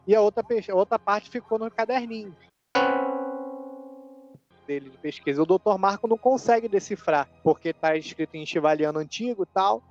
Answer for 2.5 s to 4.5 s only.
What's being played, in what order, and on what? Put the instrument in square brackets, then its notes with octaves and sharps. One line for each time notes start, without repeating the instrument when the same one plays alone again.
[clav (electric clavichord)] C4 C#4 B4 F#5